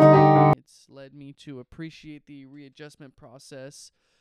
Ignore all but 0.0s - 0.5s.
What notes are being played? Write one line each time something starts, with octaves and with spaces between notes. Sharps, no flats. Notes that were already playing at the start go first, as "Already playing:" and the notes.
Already playing: D3 G3 D#4
D#4 G4
D3